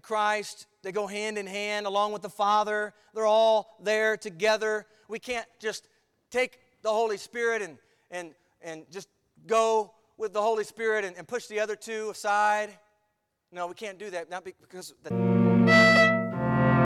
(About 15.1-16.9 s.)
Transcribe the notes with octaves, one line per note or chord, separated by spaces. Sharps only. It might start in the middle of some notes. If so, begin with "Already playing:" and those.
Already playing: A#2 F#3 A#3
E5
D2 C3 F3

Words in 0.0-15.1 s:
Christ, they go hand in hand along with the Father. They're all there together. We can't just take the Holy Spirit and, and, and just go with the Holy Spirit and, and push the other two aside. No, we can't do that, not because the